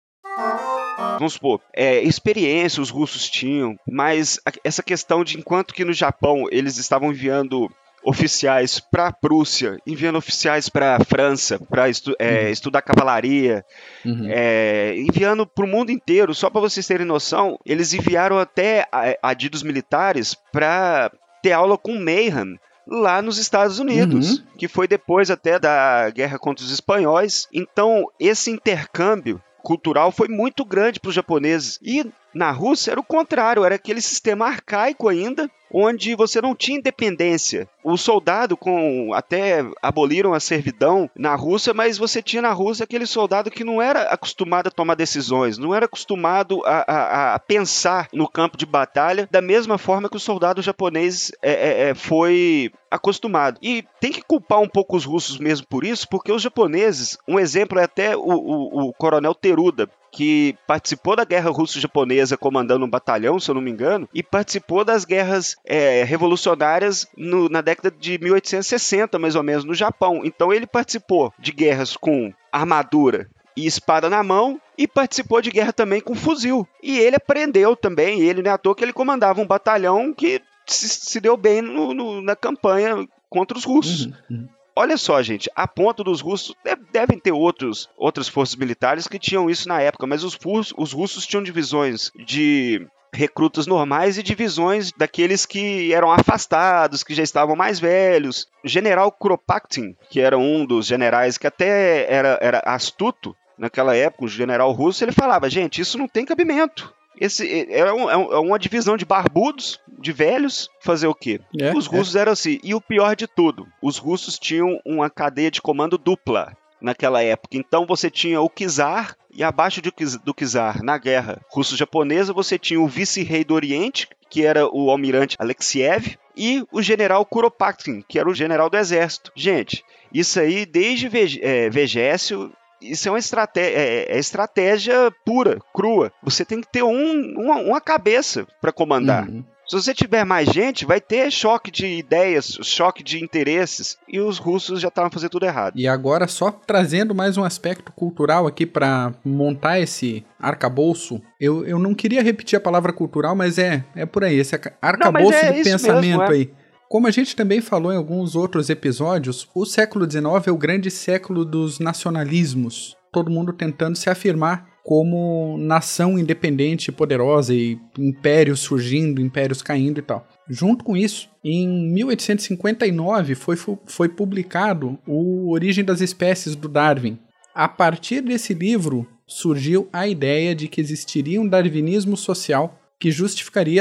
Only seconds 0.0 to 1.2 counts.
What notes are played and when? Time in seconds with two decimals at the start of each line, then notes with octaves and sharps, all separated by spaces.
0.25 G4
0.37 A3 A#3 F#4 G4
0.57 C4 A#4 C5
0.76 A5 D#6
0.98 G3 A#3 D#5 C#6